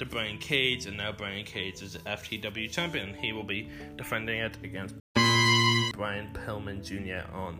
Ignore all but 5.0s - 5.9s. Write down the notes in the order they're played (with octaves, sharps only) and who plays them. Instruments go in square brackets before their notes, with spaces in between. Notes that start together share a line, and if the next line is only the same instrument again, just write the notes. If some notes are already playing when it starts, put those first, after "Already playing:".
[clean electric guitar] A#2 [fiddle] B5 [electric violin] C6